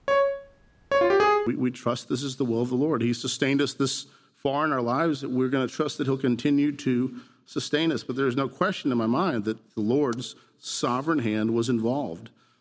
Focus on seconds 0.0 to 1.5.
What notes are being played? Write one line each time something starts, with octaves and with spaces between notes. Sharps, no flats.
C#5
C#5
F4
G4
G#4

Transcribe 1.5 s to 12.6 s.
We, we trust this is the will of the Lord. He sustained us this far in our lives that we're going to trust that He'll continue to sustain us. But there's no question in my mind that the Lord's sovereign hand was involved